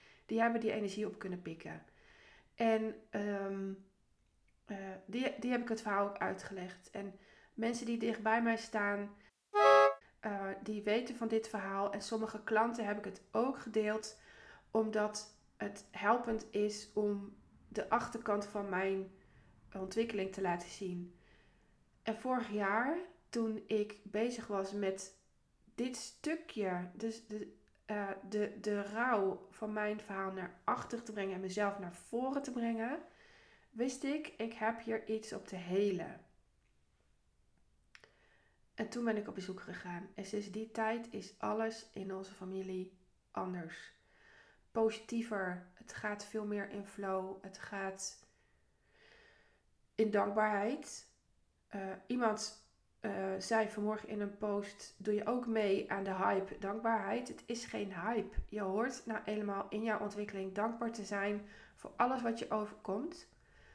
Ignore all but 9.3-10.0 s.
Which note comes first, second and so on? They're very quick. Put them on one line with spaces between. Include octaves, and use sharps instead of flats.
G#4 E5 C#5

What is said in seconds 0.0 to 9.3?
Die hebben die energie op kunnen pikken. En ehm, eh, die, die heb ik het verhaal ook uitgelegd. En mensen die dicht bij mij staan,